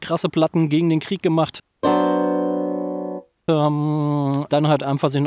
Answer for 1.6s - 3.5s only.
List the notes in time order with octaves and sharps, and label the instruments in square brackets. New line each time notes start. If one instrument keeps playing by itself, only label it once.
[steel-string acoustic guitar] F#3 B3 D4 C5